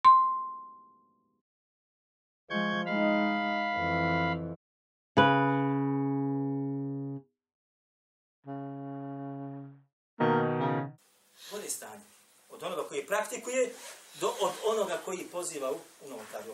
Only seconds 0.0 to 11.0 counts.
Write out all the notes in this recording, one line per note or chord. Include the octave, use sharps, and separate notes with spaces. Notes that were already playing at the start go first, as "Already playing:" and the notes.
C6
F3 G#3 C#6 G6 G#6
G#3 D#4 F5 B5
F2 E3
C#3 B4
C#3
B2 D#3 A#3 D#4
C#3